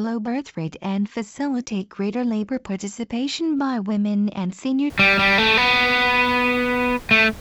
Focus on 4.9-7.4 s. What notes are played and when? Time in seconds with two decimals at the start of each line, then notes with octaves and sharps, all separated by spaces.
4.99 G3
5.19 G3
5.38 A3
5.57 B3
7.11 A3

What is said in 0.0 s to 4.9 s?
low birth rate and facilitate greater labor participation by women and senior